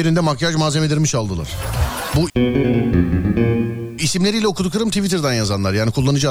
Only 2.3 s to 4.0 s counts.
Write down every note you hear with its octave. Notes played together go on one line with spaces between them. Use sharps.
B2
C#3
B2
A#2
F2
F#2
G#2
A#2